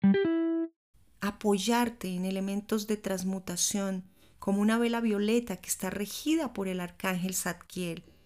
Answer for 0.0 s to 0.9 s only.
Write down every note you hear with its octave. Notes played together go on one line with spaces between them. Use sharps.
G3
G4
E4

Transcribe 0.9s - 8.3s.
apoyarte en elementos de transmutación, como una vela violeta que está regida por el arcángel Zadkiel.